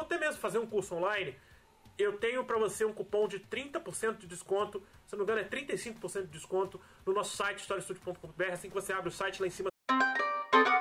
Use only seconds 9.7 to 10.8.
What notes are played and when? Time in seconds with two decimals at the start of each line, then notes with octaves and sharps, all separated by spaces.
9.89 C4
10.00 G5
10.15 D5 A#5
10.53 C4 A4 D5 D#6
10.65 A#4 F#5 D6 D#6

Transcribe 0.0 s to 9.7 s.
até mesmo fazer um curso online, eu tenho para você um cupom de 30% de desconto, se não me engano é 35% de desconto no nosso site historiastudio.com.br. Assim que você abre o site, lá em cima